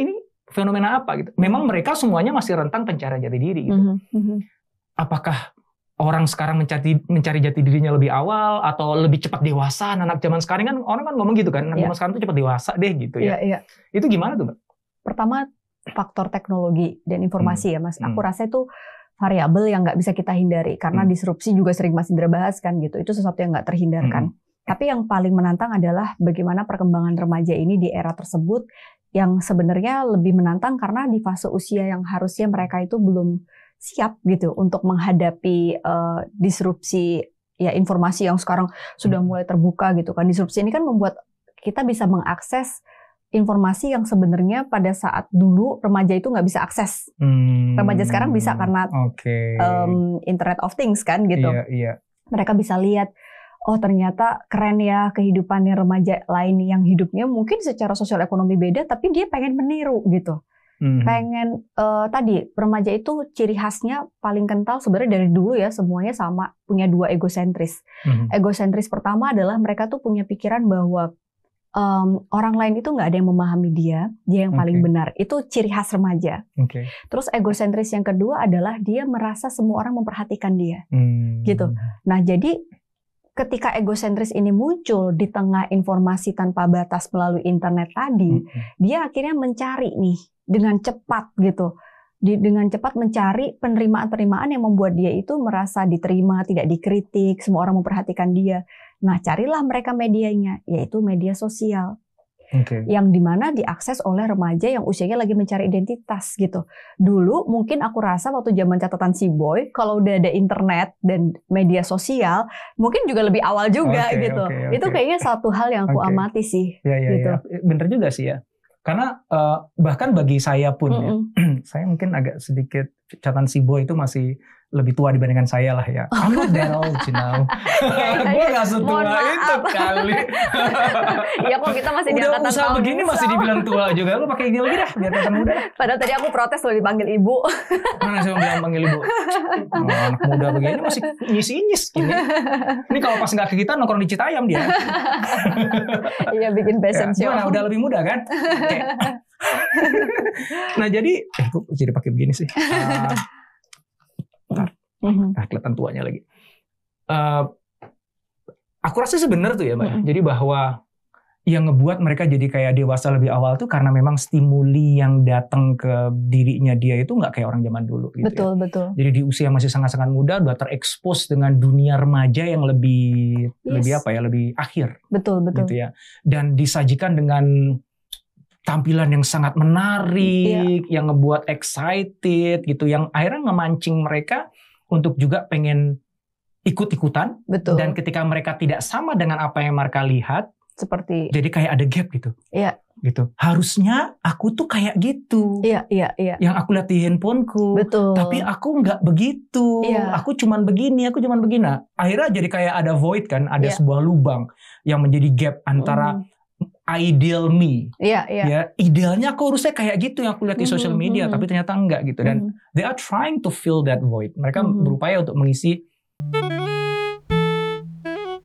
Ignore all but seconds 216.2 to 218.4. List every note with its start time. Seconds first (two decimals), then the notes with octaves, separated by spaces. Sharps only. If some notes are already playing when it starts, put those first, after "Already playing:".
Already playing: D3
216.34 A4
216.42 F#4
216.50 E4
216.58 F#4
216.66 G#4
217.30 E3 A4
218.05 E4
218.16 G#4
218.25 F#4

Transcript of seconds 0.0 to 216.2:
ini fenomena apa gitu? Memang mereka semuanya masih rentang pencarian jati diri gitu. Mhm. Mhm. apakah orang sekarang mencari mencari jati dirinya lebih awal atau lebih cepat dewasa anak zaman sekarang kan orang kan ngomong gitu kan anak Iya. zaman sekarang tuh cepat dewasa deh gitu ya iya. itu gimana tuh mbak? Pertama faktor teknologi dan informasi ya Mas. Hmm. Aku rasa itu variabel yang nggak bisa kita hindari karena Hmm. disrupsi juga sering Mas Indra bahas kan gitu. Itu sesuatu yang nggak terhindarkan. Tapi yang paling menantang adalah bagaimana perkembangan remaja ini di era tersebut yang sebenarnya lebih menantang karena di fase usia yang harusnya mereka itu belum siap gitu untuk menghadapi eh, disrupsi ya informasi yang sekarang sudah Hmm. mulai terbuka gitu kan. Disrupsi ini kan membuat kita bisa mengakses informasi yang sebenarnya pada saat dulu remaja itu nggak bisa akses. Hmm, Remaja sekarang bisa karena, oke Em, Internet of Things kan gitu. iya iya Mereka bisa lihat oh ternyata keren ya kehidupannya remaja lain yang hidupnya mungkin secara sosial ekonomi beda tapi dia pengen meniru gitu. Hmm. Pengen eh, tadi remaja itu ciri khasnya paling kental sebenarnya dari dulu ya semuanya sama punya dua egosentris. Hmm. Egosentris pertama adalah mereka tuh punya pikiran bahwa em, orang lain itu nggak ada yang memahami dia, dia yang paling Oke. benar. Itu ciri khas remaja. oke Terus egosentris yang kedua adalah dia merasa semua orang memperhatikan dia. Hmm. Gitu. Nah, jadi ketika egosentris ini muncul di tengah informasi tanpa batas melalui internet tadi, Hmm. dia akhirnya mencari nih dengan cepat gitu. Di, dengan cepat mencari penerimaan-penerimaan yang membuat dia itu merasa diterima, tidak dikritik, semua orang memperhatikan dia. Nah, carilah mereka medianya, yaitu media sosial oke yang di mana diakses oleh remaja yang usianya lagi mencari identitas gitu. Dulu mungkin aku rasa waktu zaman catatan si boy, kalau udah ada internet dan media sosial, mungkin juga lebih awal juga Oke, gitu. oke, Itu oke. kayaknya satu hal yang aku Oke. amati sih. ya ya gitu. ya bener juga sih ya karena eh, bahkan bagi saya pun ya Mm-mm. saya mungkin agak sedikit catatan si boy itu masih lebih tua dibandingkan saya lah ya. I'm not that old, you know. Gue gak setua itu kali. Iya kok kita masih di Udah angkatan usaha begini yang masih dibilang tua juga. Lu pakai ini lagi dah, biar kelihatan muda. Padahal tadi aku protes lo dipanggil ibu. Mana saya bilang panggil ibu. Oh, anak muda begini masih nyis-nyis ini. Ini kalau pas nggak ke kita nongkrong di Citayam dia. Iya bikin fashion Ya, show. Udah lebih muda kan? Oke. nah jadi, eh kok jadi pakai begini sih? Ah, Mhm. ah, kelihatan tuanya lagi. Eh, aku rasa sebenarnya tuh ya, mbak. Mm-mm. Jadi bahwa yang ngebuat mereka jadi kayak dewasa lebih awal tuh karena memang stimuli yang datang ke dirinya dia itu nggak kayak orang zaman dulu gitu. ya. Betul betul. Jadi di usia masih sangat-sangat muda udah terekspos dengan dunia remaja yang lebih Yes. lebih apa ya, lebih akhir Betul betul. gitu ya. Dan disajikan dengan tampilan yang sangat menarik, Iya. yang ngebuat excited gitu, yang akhirnya ngemancing mereka untuk juga pengen ikut-ikutan Betul. dan ketika mereka tidak sama dengan apa yang mereka lihat, Seperti jadi kayak ada gap gitu. Iya. Gitu. Harusnya aku tuh kayak gitu. iya iya iya. Yang aku lihat di handphoneku. Betul. Tapi aku nggak begitu. Iya. Aku cuman begini, aku cuman begini. Nah, akhirnya jadi kayak ada void kan, ada Iya. sebuah lubang yang menjadi gap antara Mhm. Ideal me. Iya iya. Ya, idealnya aku harusnya kayak gitu yang aku lihat di Mhm, social media, mhm. tapi ternyata enggak gitu. Dan Mhm. they are trying to fill that void. Mereka Mhm. berupaya untuk mengisi